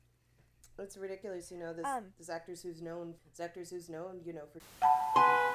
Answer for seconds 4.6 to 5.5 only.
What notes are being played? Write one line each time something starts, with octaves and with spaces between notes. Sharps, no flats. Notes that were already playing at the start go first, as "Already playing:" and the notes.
F#5 A5 B5
B4 G#5 C6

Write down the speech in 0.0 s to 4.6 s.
it's ridiculous. You know, this Um, this actors who's known, this actors who's known, you know, for